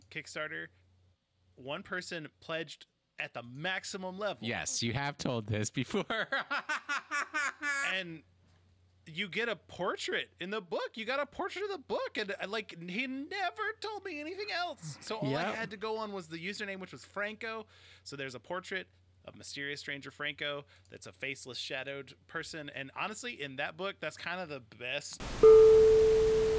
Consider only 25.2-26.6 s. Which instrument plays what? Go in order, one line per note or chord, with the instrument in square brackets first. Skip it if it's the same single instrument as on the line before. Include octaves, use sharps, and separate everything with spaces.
[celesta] A4